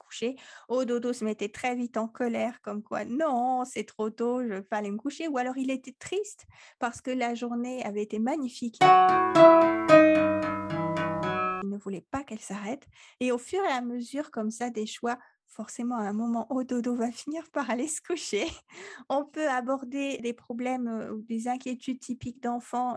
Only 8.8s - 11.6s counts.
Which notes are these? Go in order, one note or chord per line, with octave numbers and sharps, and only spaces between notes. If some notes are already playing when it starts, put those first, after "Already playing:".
F#3 F#4 F#5
A2
F#3 E4 E5
A2
G2 D#4 D#5
G2
G2
E3
G2
F#3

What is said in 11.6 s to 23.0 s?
il ne voulait pas qu'elle s'arrête. Et au fur et à mesure, comme ça, des choix forcément à un moment au dodo va finir par aller se coucher. On peut aborder des problèmes euh, ou des inquiétudes typiques d'enfants.